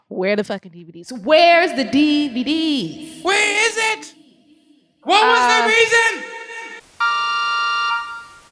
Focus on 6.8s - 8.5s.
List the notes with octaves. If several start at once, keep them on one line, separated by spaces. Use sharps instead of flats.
A#5 D6 F6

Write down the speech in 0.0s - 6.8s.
Where the fucking DVDs? Where's the DVDs? Where is it? What was Uh, the reason?